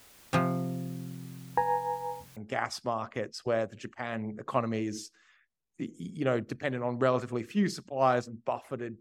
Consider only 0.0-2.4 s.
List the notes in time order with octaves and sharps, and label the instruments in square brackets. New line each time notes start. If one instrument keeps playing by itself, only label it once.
[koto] C3 F3
[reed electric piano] B4 G#5 A#5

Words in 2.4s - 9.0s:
in gas markets where the Japan economy is you know dependent on relatively few suppliers and buffeted